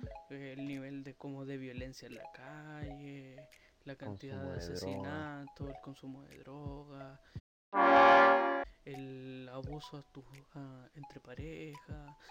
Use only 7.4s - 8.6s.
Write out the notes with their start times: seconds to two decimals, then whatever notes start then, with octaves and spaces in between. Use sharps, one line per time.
7.72 G3 A#3 C#4 F4